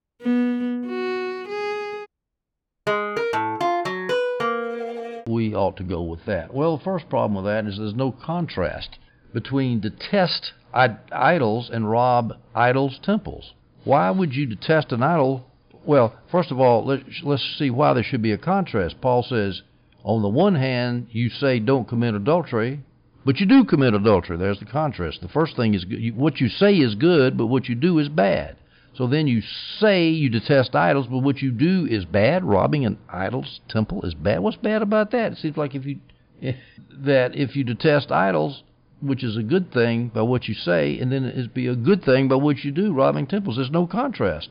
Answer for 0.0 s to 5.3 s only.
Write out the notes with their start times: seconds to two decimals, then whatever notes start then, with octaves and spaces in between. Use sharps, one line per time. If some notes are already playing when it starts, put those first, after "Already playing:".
0.22 B3
0.86 F#4
1.48 G#4
2.87 G#3
3.17 A#4
3.33 A2
3.61 F4
3.85 F#3
4.09 B4
4.40 A#3